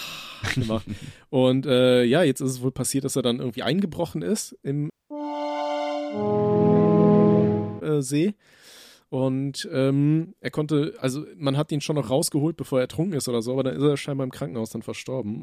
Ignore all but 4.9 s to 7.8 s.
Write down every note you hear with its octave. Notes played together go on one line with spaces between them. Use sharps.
D4 F5 F#5 C6
G#2 B2 E3 G#3